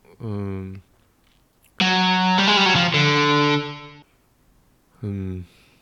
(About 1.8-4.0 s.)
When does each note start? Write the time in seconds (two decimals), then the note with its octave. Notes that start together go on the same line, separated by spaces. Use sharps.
1.81 F#3
2.38 G3
2.47 G#3
2.57 G3
2.66 F#3
2.75 F3
2.94 D3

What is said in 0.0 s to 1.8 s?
嗯，